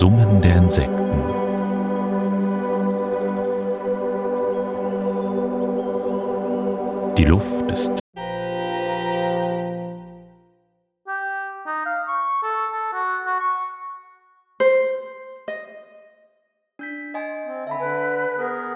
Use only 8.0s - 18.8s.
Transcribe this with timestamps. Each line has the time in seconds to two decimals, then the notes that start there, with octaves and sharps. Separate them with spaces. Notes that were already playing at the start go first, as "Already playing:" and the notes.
8.17 A#1 F3 G4 B4 A#5
11.08 G4
11.67 D#4
11.86 F5
12.08 C#6
12.43 A4
12.72 A4
12.94 F#4
13.26 F#4
13.40 C#6
14.60 C5
15.48 D#5
16.79 D4 G6 B6
17.14 D#5 G#5 C6
17.46 C4
17.67 D3 E5 A5 B5
17.80 D3 B4 G#5
18.38 B3 G#4 A#4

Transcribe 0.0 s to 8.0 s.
Summen der Insekten. Die Luft ist